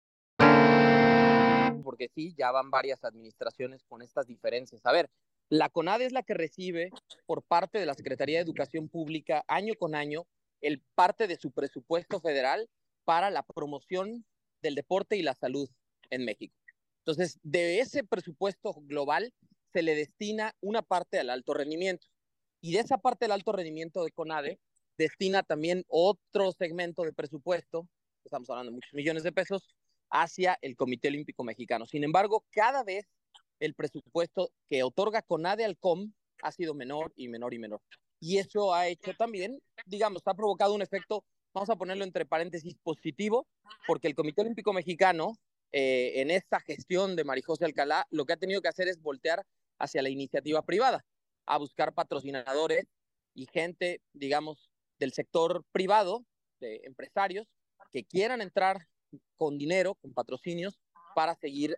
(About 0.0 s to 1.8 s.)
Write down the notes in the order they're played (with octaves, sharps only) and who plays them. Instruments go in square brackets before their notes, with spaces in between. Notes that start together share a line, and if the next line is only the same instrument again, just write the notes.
[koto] D3 C#4 [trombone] A#3 [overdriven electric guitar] C4 E4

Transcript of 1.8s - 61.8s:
porque sí, ya van varias administraciones con estas diferencias. A ver, la CONADE es la que recibe por parte de la Secretaría de Educación Pública año con año el parte de su presupuesto federal para la promoción del deporte y la salud en México. Entonces, de ese presupuesto global se le destina una parte al alto rendimiento. Y de esa parte del alto rendimiento de CONADE, destina también otro segmento de presupuesto estamos hablando de muchos millones de pesos, hacia el Comité Olímpico Mexicano. Sin embargo, cada vez el presupuesto que otorga CONADE al COM ha sido menor y menor y menor. Y eso ha hecho también, digamos, ha provocado un efecto, vamos a ponerlo entre paréntesis, positivo, porque el Comité Olímpico Mexicano, eh, en esta gestión de Marijose Alcalá, lo que ha tenido que hacer es voltear hacia la iniciativa privada, a buscar patrocinadores y gente, digamos, del sector privado, de empresarios, quieran entrar con dinero, con patrocinios, para seguir